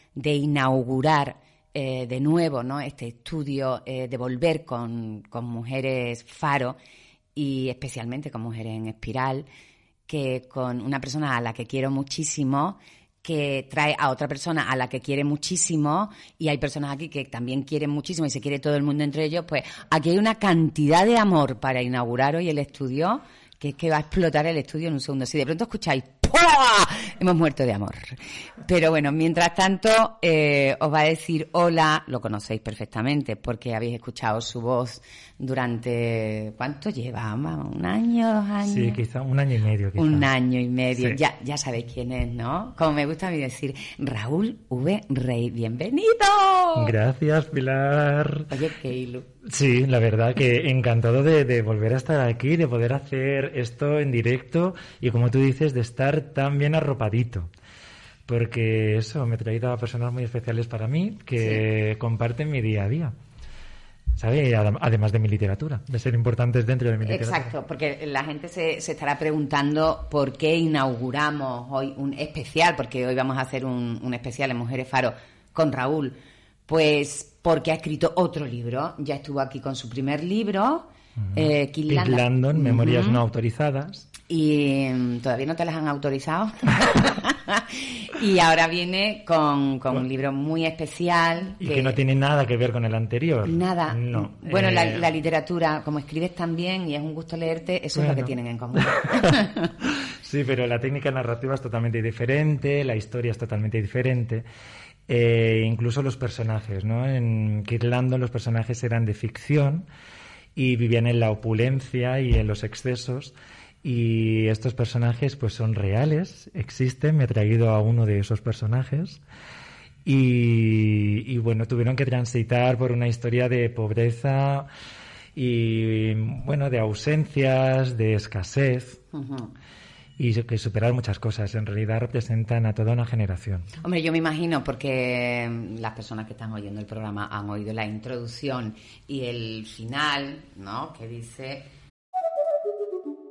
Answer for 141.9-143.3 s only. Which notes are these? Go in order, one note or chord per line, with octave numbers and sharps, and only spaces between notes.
F#5
E5
D5
E5
D5
G#4
G#4
F#4
D4